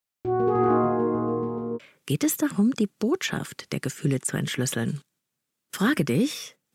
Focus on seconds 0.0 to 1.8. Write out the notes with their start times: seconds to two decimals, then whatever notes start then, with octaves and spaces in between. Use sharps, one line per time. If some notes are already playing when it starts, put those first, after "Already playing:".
0.25 A#2 F#4
0.40 A#3
0.47 G#4
0.55 A#2 F#4
0.63 F4
0.70 A#3 D#4
0.84 D#3
1.00 A#3
1.15 A#2
1.28 A#3
1.43 A#3
1.58 A#3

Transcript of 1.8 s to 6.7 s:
geht es darum, die Botschaft der Gefühle zu entschlüsseln. Frage dich,